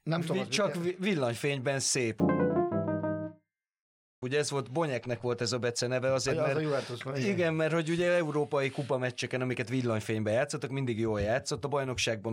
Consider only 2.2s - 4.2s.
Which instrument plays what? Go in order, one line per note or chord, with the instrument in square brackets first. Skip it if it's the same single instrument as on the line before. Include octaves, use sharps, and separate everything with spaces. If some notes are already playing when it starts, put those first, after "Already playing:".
Already playing: [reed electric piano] F#2 D3 F3 G#3 C4
C5
B4
E4
F4
G#2 E3 G3 E4
D#4
D#4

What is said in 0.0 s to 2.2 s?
Nem tudom, Csak villanyfényben szép.